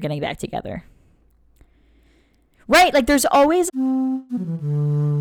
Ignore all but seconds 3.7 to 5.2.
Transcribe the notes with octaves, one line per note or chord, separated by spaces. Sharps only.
C4
B3
F#3
E3
D3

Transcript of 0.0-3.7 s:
getting back together. Right? Like there's always